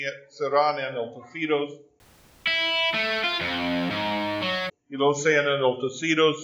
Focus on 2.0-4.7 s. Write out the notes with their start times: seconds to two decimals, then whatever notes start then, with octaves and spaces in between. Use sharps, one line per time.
2.47 E4
2.94 A3
3.24 F4
3.41 F2
3.90 G#2
4.42 F#3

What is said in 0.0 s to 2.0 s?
serán enaltecidos